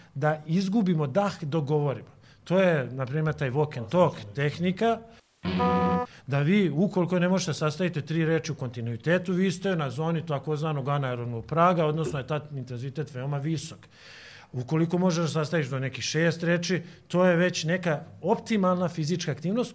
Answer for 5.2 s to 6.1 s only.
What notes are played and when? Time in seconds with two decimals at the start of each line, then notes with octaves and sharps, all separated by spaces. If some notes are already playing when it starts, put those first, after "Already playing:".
5.45 F2 F#3
5.59 B3